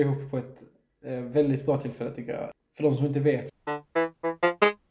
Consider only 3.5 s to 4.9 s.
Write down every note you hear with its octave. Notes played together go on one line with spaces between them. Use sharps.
D3
E3
E3
F3
G#3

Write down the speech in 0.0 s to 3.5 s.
ihop på ett eh, väldigt bra tillfälle tycker jag. För de som inte vet